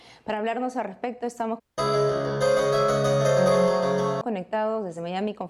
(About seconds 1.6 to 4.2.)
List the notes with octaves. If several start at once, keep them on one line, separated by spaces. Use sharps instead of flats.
C#2 E4 G#4
G#3
C#2
C#2
C#3 G#4 C5
C#3 D#5 F#5
C#2 E5 G#5
C#2 D#5 F#5
C#3 D#5 F#5
A3 C5 D#5
F#3
G#4 C5
A3
F#3
C#3
A3